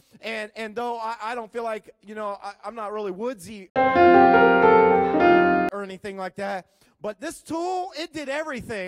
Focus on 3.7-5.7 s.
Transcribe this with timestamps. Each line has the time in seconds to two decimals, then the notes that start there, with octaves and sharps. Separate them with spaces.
3.76 C4
3.96 F4
4.14 G4
4.34 A#4
4.62 A4
4.90 G4
5.14 D#4
5.20 F4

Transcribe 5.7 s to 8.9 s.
or anything like that, but this tool, it did everything.